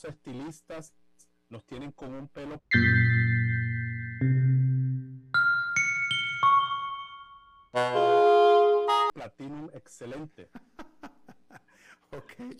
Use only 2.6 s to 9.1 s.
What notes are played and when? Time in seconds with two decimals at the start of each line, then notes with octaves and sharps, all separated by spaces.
2.71 F#2 A#2 G6 A6 B6 C7
4.21 C3
5.34 F6
5.76 C#7
6.11 G7
6.43 C#6
7.75 B2
7.95 F4 G#4
8.88 G#4 A#5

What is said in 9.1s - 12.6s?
platinum excelente. ok,